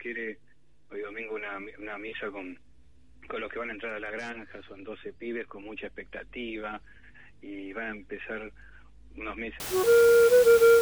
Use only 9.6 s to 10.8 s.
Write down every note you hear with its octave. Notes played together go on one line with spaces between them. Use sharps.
F#4
A#4
B4
A#4
A#4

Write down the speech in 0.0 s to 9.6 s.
quiere, hoy domingo una, una misa con, con los que van a entrar a la granja, son 12 pibes con mucha expectativa y van a empezar unos meses